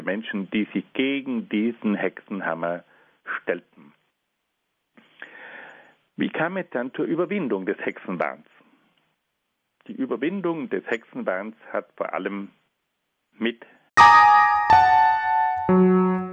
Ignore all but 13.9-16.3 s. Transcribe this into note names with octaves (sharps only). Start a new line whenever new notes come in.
G#5 A#5 D6 D#6 A#6
F#5 A5
F#3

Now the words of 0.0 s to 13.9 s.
Menschen, die sich gegen diesen Hexenhammer stellten. Wie kam es dann zur Überwindung des Hexenwahns? Die Überwindung des Hexenwahns hat vor allem mit